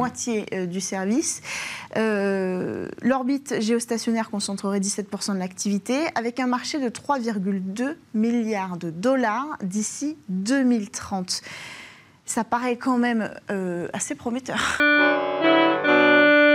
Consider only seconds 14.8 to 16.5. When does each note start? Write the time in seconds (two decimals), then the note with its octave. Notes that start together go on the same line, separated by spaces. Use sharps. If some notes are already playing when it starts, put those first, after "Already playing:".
Already playing: D4
14.96 F#2 D3 F#3
15.40 G2 D3 F#3 E4
15.84 B2 F#3 D4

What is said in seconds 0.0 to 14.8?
moitié euh, du service. Euh, l'orbite géostationnaire concentrerait 17% de l'activité, avec un marché de 3,2 milliards de dollars d'ici 2030 ça paraît quand même euh, assez prometteur,